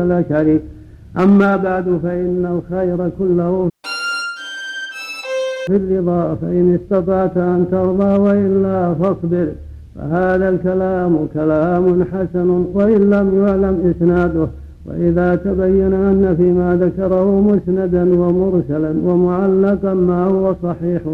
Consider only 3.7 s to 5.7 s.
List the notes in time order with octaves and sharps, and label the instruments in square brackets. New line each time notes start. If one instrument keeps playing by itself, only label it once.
[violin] F6
G6
E6
C5